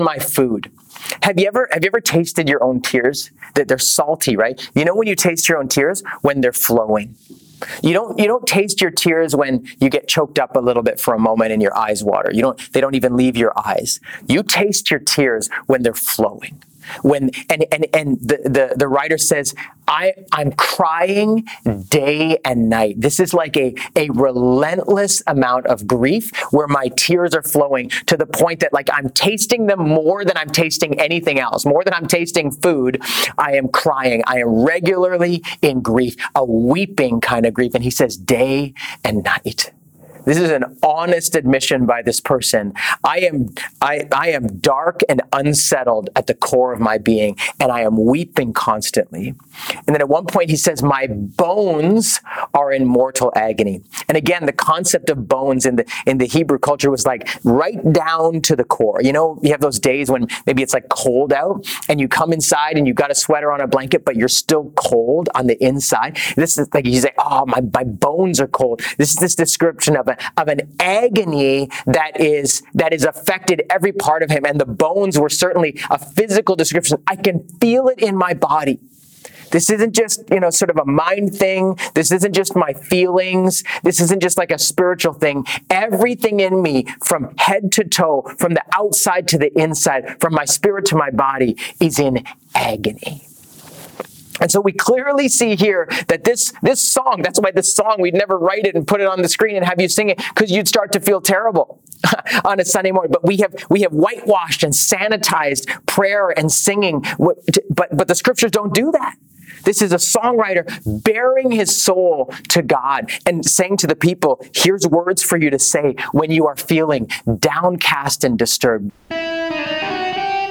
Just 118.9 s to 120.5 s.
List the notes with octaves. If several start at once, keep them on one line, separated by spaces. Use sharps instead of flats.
E4
D#4
D4
D#4
G4
F#4
F#4
G4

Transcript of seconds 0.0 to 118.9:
my food. Have you ever have you ever tasted your own tears? That they're salty, right? You know when you taste your own tears? When they're flowing. You don't you don't taste your tears when you get choked up a little bit for a moment and your eyes water. You don't they don't even leave your eyes. You taste your tears when they're flowing when and and and the the, the writer says i i'm crying day and night. This is like a a relentless amount of grief where my tears are flowing to the point that like i'm tasting them more than i'm tasting anything else. More than i'm tasting food i am crying. I am regularly in grief a weeping kind of grief. And he says day and night this is an honest admission by this person. I am, I, I am dark and unsettled at the core of my being, and I am weeping constantly. And then at one point he says, My bones are in mortal agony. And again, the concept of bones in the in the Hebrew culture was like right down to the core. You know, you have those days when maybe it's like cold out and you come inside and you got a sweater on a blanket, but you're still cold on the inside. This is like you say, Oh, my, my bones are cold. This is this description of a, of an agony that is, that is affected every part of him. And the bones were certainly a physical description. I can feel it in my body. This isn't just, you know, sort of a mind thing. This isn't just my feelings. This isn't just like a spiritual thing. Everything in me, from head to toe, from the outside to the inside, from my spirit to my body, is in agony. And so we clearly see here that this, this song, that's why this song, we'd never write it and put it on the screen and have you sing it because you'd start to feel terrible on a Sunday morning. But we have, we have whitewashed and sanitized prayer and singing. But, but the scriptures don't do that. This is a songwriter baring his soul to God and saying to the people, here's words for you to say when you are feeling downcast and disturbed,